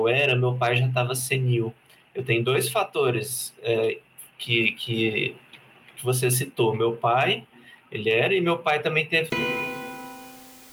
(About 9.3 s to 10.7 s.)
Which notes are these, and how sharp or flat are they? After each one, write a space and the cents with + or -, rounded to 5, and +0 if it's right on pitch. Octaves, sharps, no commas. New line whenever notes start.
C4 -15 B4 -5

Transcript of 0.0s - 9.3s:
eu era, meu pai já estava senil. Eu tenho dois fatores é, que, que, que, você citou. Meu pai, ele era, e meu pai também teve